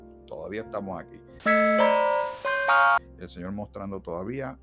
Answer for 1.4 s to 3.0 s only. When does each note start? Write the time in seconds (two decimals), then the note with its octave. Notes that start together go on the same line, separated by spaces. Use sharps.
1.46 A3 D#5 E6 G#6 B6 C#7
1.79 C5 D5 A#5 B5
2.45 C#5 C6 G6
2.68 F5 G#5 A#5 C#6 D#6 F6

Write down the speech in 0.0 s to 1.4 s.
Todavía estamos aquí.